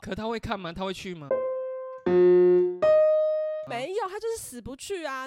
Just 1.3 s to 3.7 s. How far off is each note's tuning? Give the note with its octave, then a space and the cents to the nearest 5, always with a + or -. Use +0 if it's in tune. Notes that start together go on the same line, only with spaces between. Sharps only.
C5 -15
F3 +45
D#5 -10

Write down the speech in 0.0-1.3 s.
可他会看吗？他会去吗？